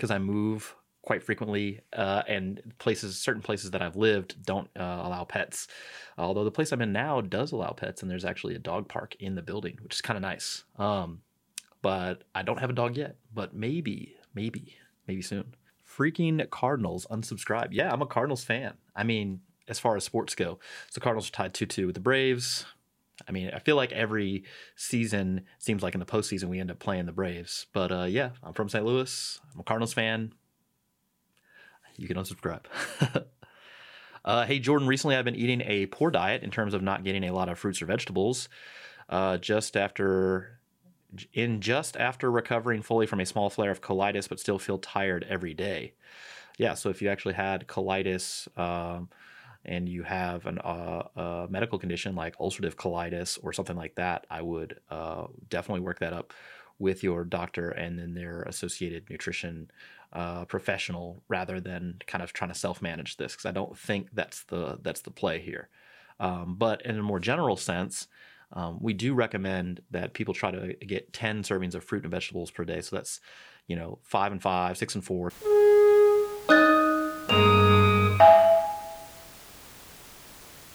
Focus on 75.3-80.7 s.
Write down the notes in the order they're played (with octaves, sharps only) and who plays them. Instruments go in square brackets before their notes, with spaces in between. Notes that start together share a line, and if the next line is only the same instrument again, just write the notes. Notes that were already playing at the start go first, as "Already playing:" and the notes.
[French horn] G#4
[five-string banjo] D#4 [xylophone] D#6 F#6 A6
[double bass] G2 [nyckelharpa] G#3 D#6 [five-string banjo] A#3 [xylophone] F7
[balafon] E5 G#5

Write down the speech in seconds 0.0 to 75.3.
because I move quite frequently, uh, and places, certain places that I've lived, don't uh, allow pets. Although the place I'm in now does allow pets, and there's actually a dog park in the building, which is kind of nice. Um, but I don't have a dog yet. But maybe, maybe, maybe soon. Freaking Cardinals unsubscribe. Yeah, I'm a Cardinals fan. I mean, as far as sports go, so Cardinals are tied 2 2 with the Braves. I mean, I feel like every season seems like in the postseason we end up playing the Braves. But uh, yeah, I'm from St. Louis. I'm a Cardinals fan. You can unsubscribe. uh, hey, Jordan, recently I've been eating a poor diet in terms of not getting a lot of fruits or vegetables. Uh, just after in just after recovering fully from a small flare of colitis, but still feel tired every day. Yeah, so if you actually had colitis um, and you have an, uh, a medical condition like ulcerative colitis or something like that, I would uh, definitely work that up with your doctor and then their associated nutrition uh, professional rather than kind of trying to self-manage this because I don't think that's the that's the play here. Um, but in a more general sense, um, we do recommend that people try to get 10 servings of fruit and vegetables per day. So that's, you know, five and five, six and four,